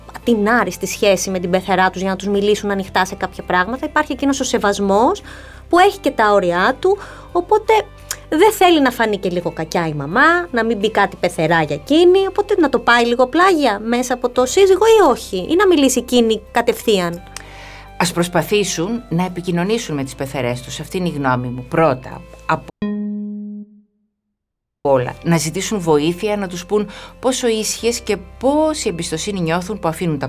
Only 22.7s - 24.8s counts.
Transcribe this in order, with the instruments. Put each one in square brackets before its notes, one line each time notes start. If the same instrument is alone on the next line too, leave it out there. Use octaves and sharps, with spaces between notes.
[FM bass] G#3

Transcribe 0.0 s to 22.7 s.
την άριστη σχέση με την πεθερά τους για να τους μιλήσουν ανοιχτά σε κάποια πράγματα. Υπάρχει εκείνος ο σεβασμός που έχει και τα όρια του, οπότε δεν θέλει να φανεί και λίγο κακιά η μαμά, να μην μπει κάτι πεθερά για εκείνη, οπότε να το πάει λίγο πλάγια μέσα από το σύζυγο ή όχι, ή να μιλήσει εκείνη κατευθείαν. Ας προσπαθήσουν να επικοινωνήσουν με τις πεθερές τους, αυτή είναι η γνώμη μου, πρώτα απ'